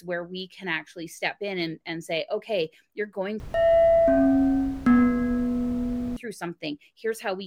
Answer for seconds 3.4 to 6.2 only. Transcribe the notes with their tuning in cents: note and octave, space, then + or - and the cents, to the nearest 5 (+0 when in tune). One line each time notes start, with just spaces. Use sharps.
E5 +20
C#4 -40
B3 -15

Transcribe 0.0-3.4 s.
where we can actually step in and, and say, okay, you're going